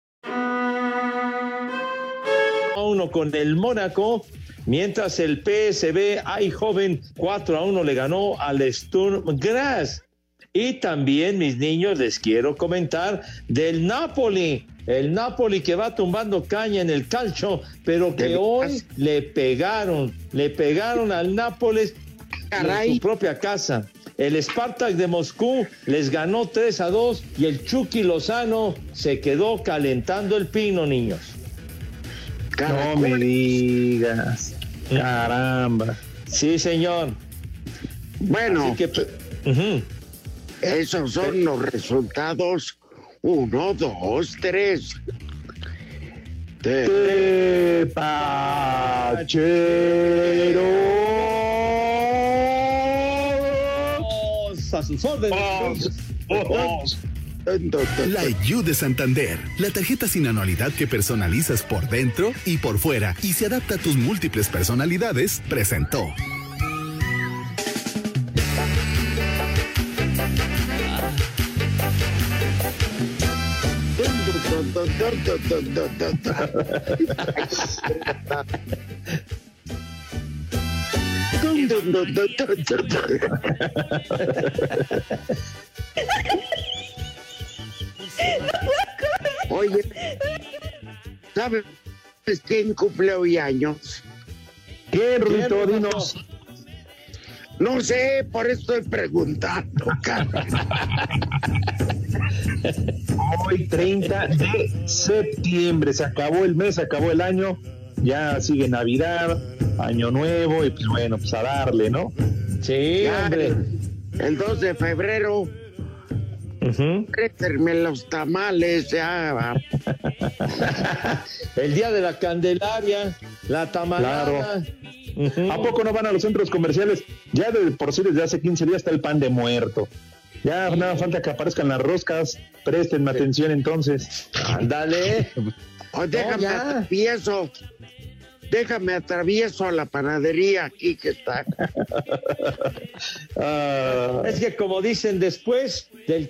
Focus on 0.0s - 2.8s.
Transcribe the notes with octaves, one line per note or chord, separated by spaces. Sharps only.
B3
C5
A4 C#5